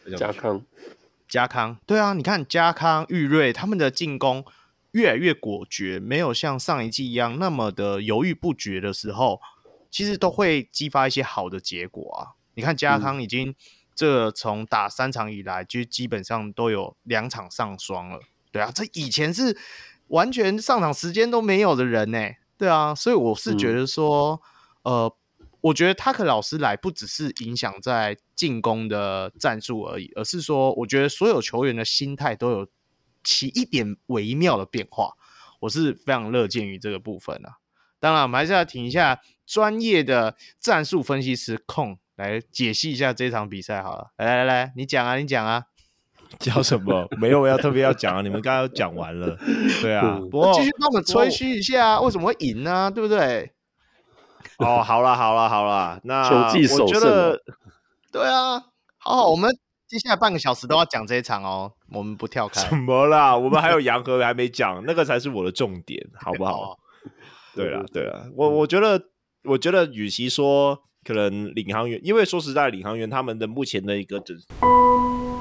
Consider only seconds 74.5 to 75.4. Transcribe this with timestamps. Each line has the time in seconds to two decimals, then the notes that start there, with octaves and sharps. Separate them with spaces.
74.63 B3 B5
74.96 B3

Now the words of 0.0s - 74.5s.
加康，家康，对啊，你看家康、玉瑞他们的进攻越来越果决，没有像上一季一样那么的犹豫不决的时候，其实都会激发一些好的结果啊。你看，家康已经这从打三场以来，就基本上都有两场上双了。对啊，这以前是完全上场时间都没有的人呢。对啊，所以我是觉得说，呃，我觉得塔克老师来不只是影响在进攻的战术而已，而是说，我觉得所有球员的心态都有起一点微妙的变化。我是非常乐见于这个部分啊。当然，我们还是要听一下专业的战术分析师控。来解析一下这场比赛好了，来来来，你讲啊，你讲啊，讲什么？没有要特别要讲啊，你们刚刚讲完了，对啊，不过继续帮我们吹嘘一下，为什么会赢呢？对不对？哦，好了好了好了，那我觉得，对啊，好好，我们接下来半个小时都要讲这一场哦，我们不跳开。怎么啦？我们还有洋河还没讲，那个才是我的重点，好不好？对啊对啊，我我觉得，我觉得，与其说。可能领航员，因为说实在，领航员他们的目前的一个整